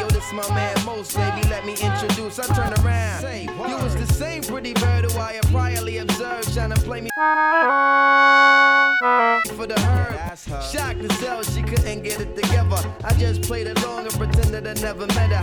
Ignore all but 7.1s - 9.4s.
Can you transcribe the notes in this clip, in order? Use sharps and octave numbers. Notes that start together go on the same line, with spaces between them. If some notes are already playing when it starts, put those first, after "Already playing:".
Already playing: G#5
D#4
D#4
E4
B3
C#4 F#5
B3 E5
A#3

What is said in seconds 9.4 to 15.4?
for the herd. Shocked to tell she couldn't get it together. I just played along and pretended I never met her.